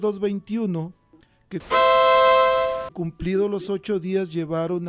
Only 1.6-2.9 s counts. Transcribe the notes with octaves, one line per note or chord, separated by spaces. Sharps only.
C5 E5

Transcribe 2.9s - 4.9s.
cumplidos los ocho días llevaron